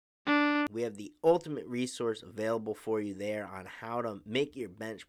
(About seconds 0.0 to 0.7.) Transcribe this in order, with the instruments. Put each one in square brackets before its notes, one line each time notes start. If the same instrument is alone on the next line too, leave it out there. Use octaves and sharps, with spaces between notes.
[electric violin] D4